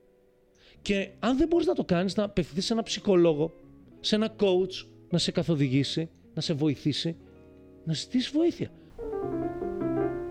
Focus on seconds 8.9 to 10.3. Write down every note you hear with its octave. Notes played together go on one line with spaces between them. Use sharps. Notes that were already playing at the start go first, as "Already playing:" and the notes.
A#4
D4 A4
G4
C3 F4
E4
D4 F4
G3 F4
C3 E4
G4
D4 F4